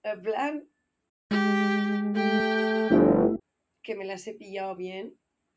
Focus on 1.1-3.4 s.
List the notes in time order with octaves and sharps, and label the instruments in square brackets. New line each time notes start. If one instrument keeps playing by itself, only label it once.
[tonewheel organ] G#3 [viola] G4
[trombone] A3 [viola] G4 G5
[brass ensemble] G1 [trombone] F3 [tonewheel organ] A3 E4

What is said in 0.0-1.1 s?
En plan